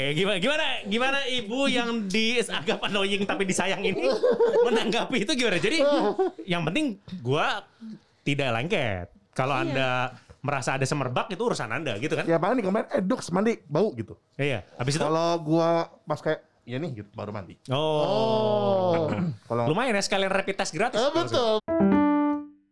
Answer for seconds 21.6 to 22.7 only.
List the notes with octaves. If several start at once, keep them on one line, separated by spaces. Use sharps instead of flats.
E4
G3
D4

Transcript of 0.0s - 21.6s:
gimana gimana gimana ibu yang dianggap annoying tapi disayang ini menanggapi itu gimana? Jadi yang penting gua tidak lengket. Kalau anda merasa ada semerbak itu urusan anda gitu kan? Ya paling nih kemarin eh mandi bau gitu. Iya. Habis itu Kalau gua pas kayak ya nih gitu baru mandi. oh, oh Kalau lumayan ya sekalian rapid test gratis. Eh, betul